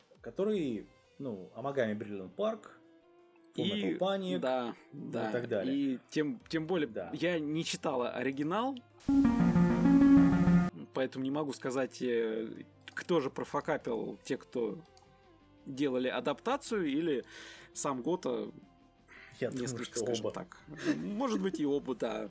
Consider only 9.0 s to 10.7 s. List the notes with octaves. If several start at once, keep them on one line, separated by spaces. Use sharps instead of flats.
C#4
A#3
F3
F3
A#3
C#4
C#4
F3
F3
F3